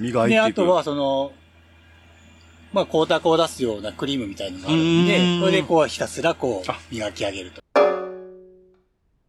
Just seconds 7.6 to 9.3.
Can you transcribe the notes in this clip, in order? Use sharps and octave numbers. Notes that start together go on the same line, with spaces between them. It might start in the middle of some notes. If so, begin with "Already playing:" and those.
F#3 G#4 D5